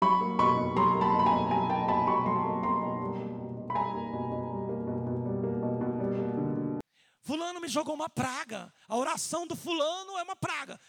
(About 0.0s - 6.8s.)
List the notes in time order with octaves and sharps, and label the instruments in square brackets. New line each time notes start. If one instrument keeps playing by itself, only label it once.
[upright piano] F#3 B5 C#6
A#3
B2 B5 C#6
B2
F#3 A#5 C6
A#3
A5 B5
B2
B5
G#5 A#5
B2
F#3 G#5 A#5
A#3 G5 A5
B2 A5 B5
B2 B5 C#6
F#3 A#5 C6
A#3
B2 A#5 C6
B2
G3
A#3
B2
B2
B5
G3 G#5 A#5
A#3
B2
B2
G3
A#3
B2
B2
G3
A#3
B2
B2
G3
A#3
D3
D3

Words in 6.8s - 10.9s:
Fulano me jogou uma praga. A oração do fulano é uma praga.